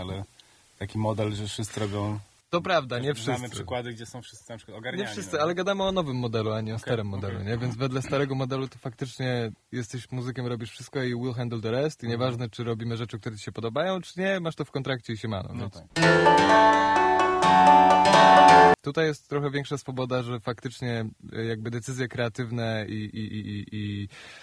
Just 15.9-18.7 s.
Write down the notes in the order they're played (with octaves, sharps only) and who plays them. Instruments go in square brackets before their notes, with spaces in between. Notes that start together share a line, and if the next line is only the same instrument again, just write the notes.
[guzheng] E3
[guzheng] F2 F3 [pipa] A3
[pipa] D4
[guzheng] G2 G3
[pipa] A3
A3
F#4
F#4
[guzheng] F#2 F#3 [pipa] A3
[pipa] D4
D4
[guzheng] G3
[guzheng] F#2 F#3 [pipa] A3
[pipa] D4
[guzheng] F2 F3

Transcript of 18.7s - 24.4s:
Tutaj jest trochę większa swoboda, że faktycznie e, jakby decyzje kreatywne i, i, i, i